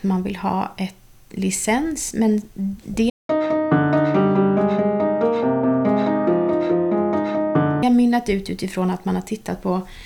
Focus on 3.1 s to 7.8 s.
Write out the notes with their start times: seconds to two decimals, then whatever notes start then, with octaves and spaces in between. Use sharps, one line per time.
3.29 D#4
3.50 D#4
3.71 D3
3.93 D#4
4.14 G3
4.35 G3
4.57 G#3
4.78 G#3
5.00 D#4
5.21 A#3
5.42 C3
5.63 C3
5.85 G#3
6.06 D#4
6.27 F3
6.49 D#4
6.69 F3
6.91 G#3
7.13 D#4
7.34 D#4
7.55 D3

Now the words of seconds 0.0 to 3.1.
man vill ha ett licens men det